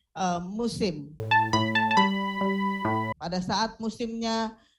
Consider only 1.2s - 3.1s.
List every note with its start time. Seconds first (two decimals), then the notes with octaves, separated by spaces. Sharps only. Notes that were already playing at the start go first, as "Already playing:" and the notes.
Already playing: A2
1.31 A5
1.53 A2 B5
1.75 A5
1.91 A5
1.97 G3 B5
2.41 G3
2.85 A2